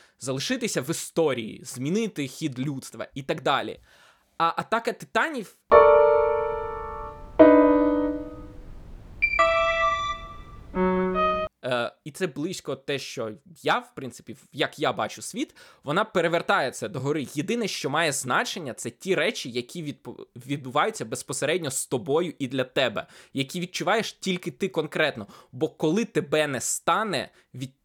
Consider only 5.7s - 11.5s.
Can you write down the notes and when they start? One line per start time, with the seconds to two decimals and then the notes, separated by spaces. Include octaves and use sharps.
5.72 A4 A#4 D5 C#6
7.39 D4 D#4 B4
9.22 D7
9.39 E5 D6 B6
10.75 F#3
11.15 D#5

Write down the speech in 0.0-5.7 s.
залишитися в історії, змінити хід людства і так далі. А атака титанів